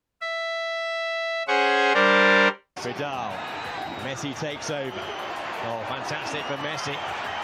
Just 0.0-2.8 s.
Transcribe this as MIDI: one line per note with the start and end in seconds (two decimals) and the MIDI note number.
0.21 1.43 76
1.48 1.93 61
1.48 1.93 68
1.48 1.93 72
1.48 1.93 78
1.48 1.93 85
1.94 2.48 55
1.94 2.48 62
1.94 2.48 70
1.94 2.48 72
1.94 2.48 74